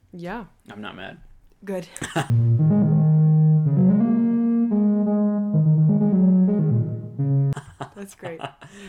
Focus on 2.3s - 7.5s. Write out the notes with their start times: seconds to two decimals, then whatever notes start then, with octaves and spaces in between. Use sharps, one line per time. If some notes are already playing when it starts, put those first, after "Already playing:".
Already playing: A#2
2.59 D#3
2.70 G#3
2.82 D#3
3.65 C#3
3.77 F#3
3.89 G#3
4.00 A#3
4.71 G#3
5.06 G#3
5.53 D#3
5.65 D#3
5.78 D#3
5.89 G#3
6.00 G#3
6.12 F#3
6.48 G#3
6.59 D#3
6.71 A#2
7.18 C#3